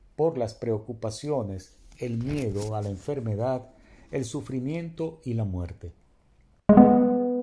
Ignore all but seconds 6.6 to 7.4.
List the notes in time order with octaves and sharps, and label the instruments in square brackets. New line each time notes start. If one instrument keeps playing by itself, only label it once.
[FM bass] G#3
B3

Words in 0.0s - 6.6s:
por las preocupaciones, el miedo a la enfermedad, el sufrimiento y la muerte.